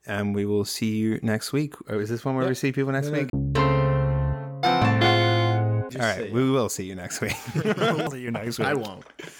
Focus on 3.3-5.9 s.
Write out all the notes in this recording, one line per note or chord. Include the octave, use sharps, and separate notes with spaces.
C#2
C#3 A3 C4 C5 C6
E3 F3 C4 F#5
C2 A2 C4 A5
G#3 F4 F#5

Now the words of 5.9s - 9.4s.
just All right. say- We will see you next week. We'll see you next week. I won't.